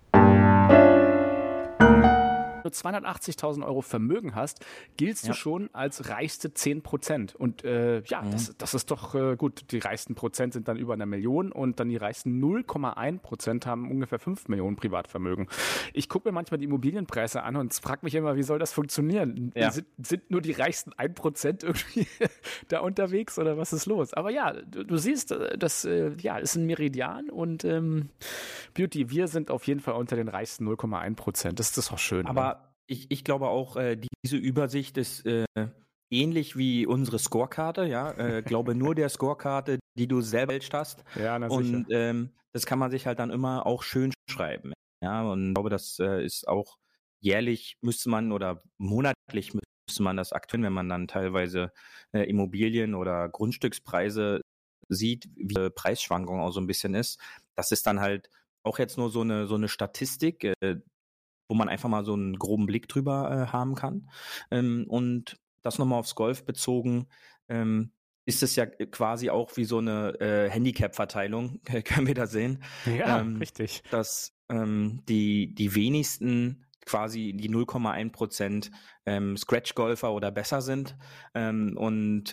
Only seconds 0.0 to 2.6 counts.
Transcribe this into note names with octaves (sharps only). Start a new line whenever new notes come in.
G2 A#2 G4 A5
C#4 D4 F4 E5
D2 A#2 A#4 F#6
F#5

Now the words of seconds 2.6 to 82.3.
du 280.000 Euro Vermögen hast, giltst ja. du schon als reichste 10 Prozent. Und äh, ja, mhm. das, das ist doch äh, gut. Die reichsten Prozent sind dann über einer Million und dann die reichsten 0,1 Prozent haben ungefähr 5 Millionen Privatvermögen. Ich gucke mir manchmal die Immobilienpreise an und frage mich immer, wie soll das funktionieren? Ja. Sind, sind nur die reichsten 1 Prozent irgendwie da unterwegs oder was ist los? Aber ja, du, du siehst, äh, das äh, ja, ist ein Meridian und ähm, Beauty, wir sind auf jeden Fall unter den reichsten 0,1 ein Prozent. Das, das ist doch schön. Aber ne? ich, ich glaube auch, äh, diese Übersicht ist äh, ähnlich wie unsere Scorekarte, ja. Äh, glaube nur der Scorekarte, die du selber hast. Ja, na Und ähm, das kann man sich halt dann immer auch schön schreiben. Ja, und ich glaube, das äh, ist auch jährlich müsste man oder monatlich müsste man das aktuell, wenn man dann teilweise äh, Immobilien oder Grundstückspreise sieht, wie die Preisschwankung auch so ein bisschen ist. Das ist dann halt auch jetzt nur so eine so eine Statistik, äh, wo man einfach mal so einen groben Blick drüber äh, haben kann. Ähm, und das nochmal aufs Golf bezogen, ähm, ist es ja quasi auch wie so eine äh, Handicap-Verteilung, können wir da sehen. Ja, ähm, richtig. Dass ähm, die, die wenigsten quasi die 0,1 Prozent ähm, Scratch-Golfer oder besser sind. Ähm, und